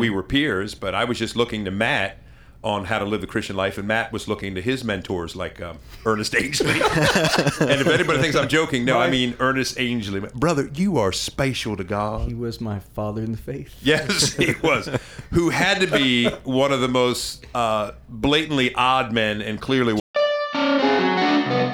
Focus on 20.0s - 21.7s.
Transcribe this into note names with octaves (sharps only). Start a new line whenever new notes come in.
D5
C#4 D5
C4 G#4
F#3
D4 F#4
C2 B3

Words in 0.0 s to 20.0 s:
we were peers, but I was just looking to Matt on how to live the Christian life, and Matt was looking to his mentors like um, Ernest Angley. and if anybody thinks I'm joking, no, I mean Ernest Angley. Brother, you are spatial to God. He was my father in the faith. Yes, he was. Who had to be one of the most uh, blatantly odd men and clearly Do